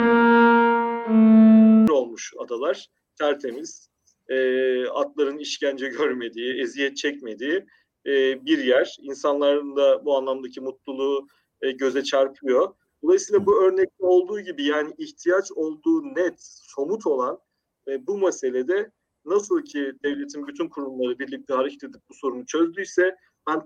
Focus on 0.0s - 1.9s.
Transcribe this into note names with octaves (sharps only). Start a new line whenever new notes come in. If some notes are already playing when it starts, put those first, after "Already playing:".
Already playing: A#3
A3